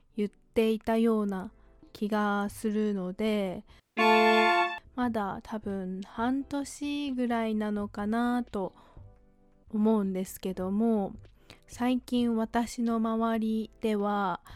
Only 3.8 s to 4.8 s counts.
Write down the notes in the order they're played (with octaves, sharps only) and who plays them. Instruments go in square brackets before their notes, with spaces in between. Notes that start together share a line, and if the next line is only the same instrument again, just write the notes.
[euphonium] A3 [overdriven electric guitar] F4 [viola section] A5 [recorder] C#6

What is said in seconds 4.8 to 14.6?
まだ多分半年ぐらいなのかなと思うんですけども最近私の周りでは